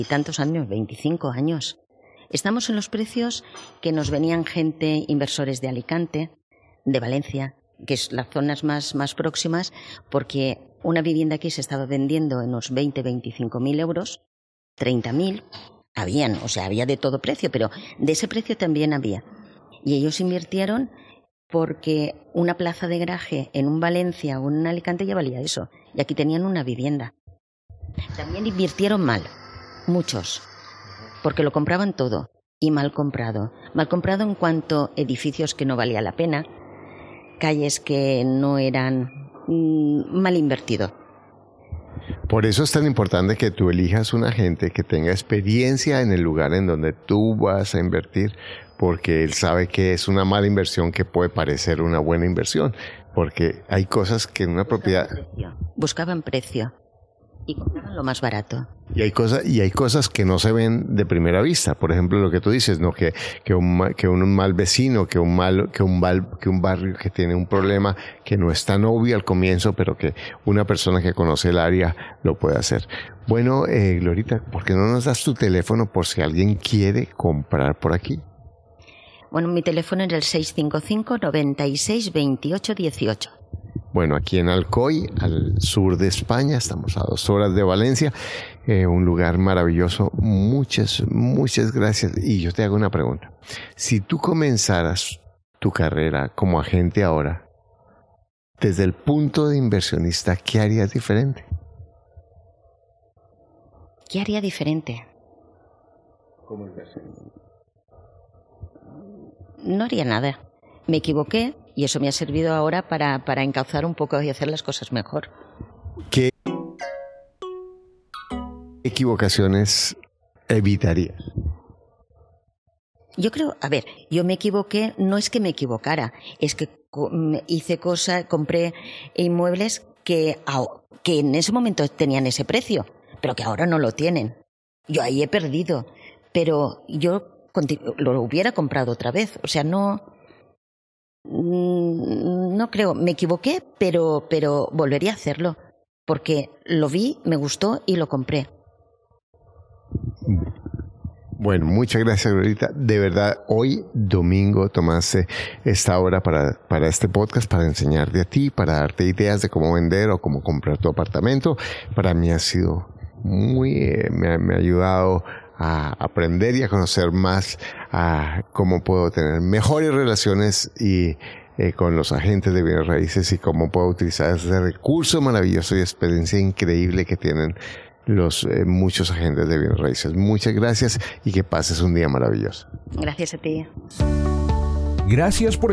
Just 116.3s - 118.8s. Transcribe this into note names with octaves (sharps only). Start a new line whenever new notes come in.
E3 F#3 C4 C#4 E4 F#4
C#5 D#5 F5 A#5 G6 B6
F#4
C#6 D#6 E6 F#6
C#2 B3 G#4 B5